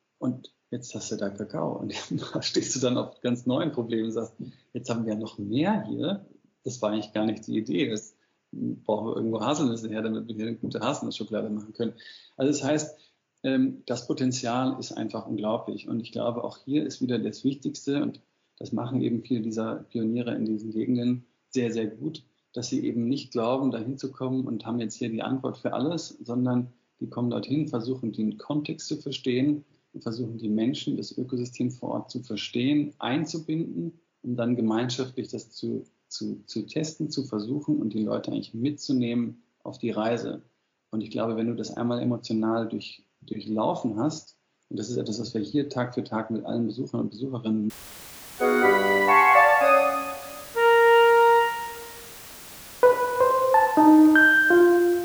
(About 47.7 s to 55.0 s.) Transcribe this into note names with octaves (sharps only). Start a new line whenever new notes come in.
B3 D#4 F#4 G#4 F5 F#5
G2 G4 B5
F5 F#5 G#5 A5 C6 C#6
D5 F5 A5
C#4 D5 F#5 G#5 D#6
A#4
B4
C5
A5
D#4
G6
F4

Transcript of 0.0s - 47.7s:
und jetzt hast du da Kakao. Und da stehst du dann auf ganz neuen Problemen und sagst, jetzt haben wir noch mehr hier. Das war eigentlich gar nicht die Idee. Das brauchen wir irgendwo Haselnüsse her, damit wir hier eine gute Haselnussschokolade machen können. Also das heißt, ähm, das Potenzial ist einfach unglaublich. Und ich glaube, auch hier ist wieder das Wichtigste, und das machen eben viele dieser Pioniere in diesen Gegenden sehr, sehr gut, dass sie eben nicht glauben, dahin zu kommen und haben jetzt hier die Antwort für alles, sondern die kommen dorthin, versuchen den Kontext zu verstehen, und versuchen die Menschen, das Ökosystem vor Ort zu verstehen, einzubinden, um dann gemeinschaftlich das zu, zu, zu testen, zu versuchen und die Leute eigentlich mitzunehmen auf die Reise. Und ich glaube, wenn du das einmal emotional durch, durchlaufen hast, und das ist etwas, was wir hier Tag für Tag mit allen Besuchern und Besucherinnen